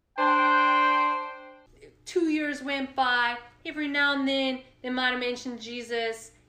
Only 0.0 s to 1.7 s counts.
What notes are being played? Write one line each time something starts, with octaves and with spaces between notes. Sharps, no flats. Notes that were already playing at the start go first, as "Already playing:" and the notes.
D4 C5 G5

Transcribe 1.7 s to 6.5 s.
two years went by, every now and then they might have mentioned Jesus,